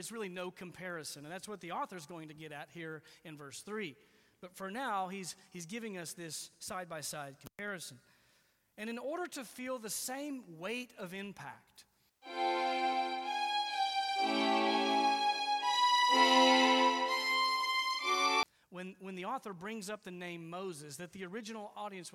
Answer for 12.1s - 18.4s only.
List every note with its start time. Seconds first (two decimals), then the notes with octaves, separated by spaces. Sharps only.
12.26 C4 F4 A4 G5
13.23 G#5
13.71 G5
14.18 A3 C#4 E4 G4
14.67 G#5
15.63 B5
16.12 C4 F4 A4
17.07 C6
18.04 C#4 F#4 A4 D6